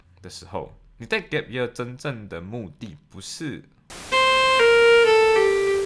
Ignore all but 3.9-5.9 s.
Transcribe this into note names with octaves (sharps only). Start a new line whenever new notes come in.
C5
A#4
A4
G4